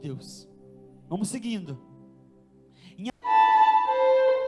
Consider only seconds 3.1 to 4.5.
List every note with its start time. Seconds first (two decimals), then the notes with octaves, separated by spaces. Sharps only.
3.25 A5 B5
3.87 C5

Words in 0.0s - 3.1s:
Deus. Vamos seguindo. Em